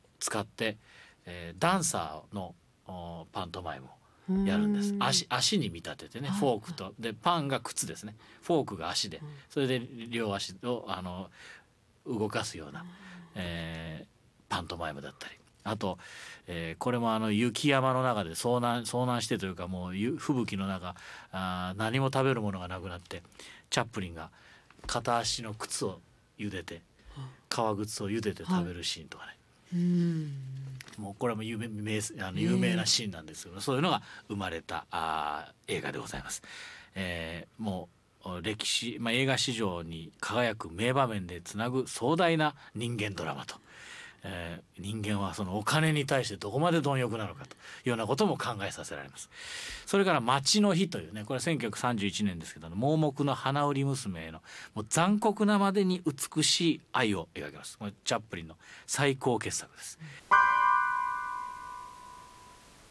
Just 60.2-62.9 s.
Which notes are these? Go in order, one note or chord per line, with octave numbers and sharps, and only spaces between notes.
B5 C6 D6 F#6 G6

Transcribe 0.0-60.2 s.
使って、えーダンサーのおパントマイムをやるんです。うん。足足に見立ててねはい。フォークと。でパンが靴ですね。フォークが足で。うん。それで両足をあの動かすような、えーパントマイムだったり。あと、えーこれもあの雪山の中で遭難遭難してというかもうゆ吹雪の中あー何も食べるものがなくなってチャップリンが片足の靴を茹でて革靴を茹でて食べるシーンとかね、うんもうこれも有名名あの有名なシーンなんですけど、そういうのが生まれたあー映画でございます。えーもうお歴史、まあ、映画史上に輝く名場面でつなぐ壮大な人間ドラマと、えー人間はそのお金に対してどこまで貪欲なのかというようなことも考えさせられます。それから「街の日」というねこれは1931年ですけど盲目の花売り娘への もう残酷なまでに美しい愛を描きますこれチャップリンの最高傑作です。